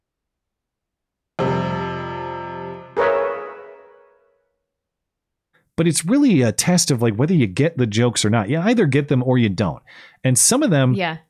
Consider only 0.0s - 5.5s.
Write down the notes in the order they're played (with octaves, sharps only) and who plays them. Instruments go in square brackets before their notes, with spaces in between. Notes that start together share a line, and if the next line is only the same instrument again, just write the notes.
[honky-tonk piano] F2 C3 G3
[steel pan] G#4 A#4 B4 C#5 E5